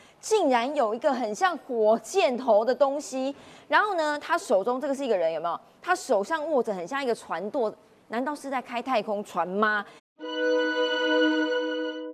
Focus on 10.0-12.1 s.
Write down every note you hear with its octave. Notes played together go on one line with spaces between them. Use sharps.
D#4 B4 F#6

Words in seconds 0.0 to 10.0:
竟然有一个很像火箭头的东西。然后呢，他手中这个是一个人，有没有？他手上握着很像一个船舵，难道是在开太空船吗？